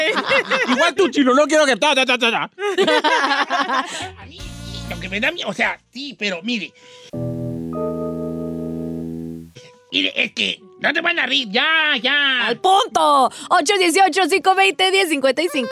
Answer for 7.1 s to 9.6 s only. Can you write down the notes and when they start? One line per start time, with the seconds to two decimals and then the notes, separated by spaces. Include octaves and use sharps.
7.13 E2 B2 D5
7.73 A4 D#5 D#6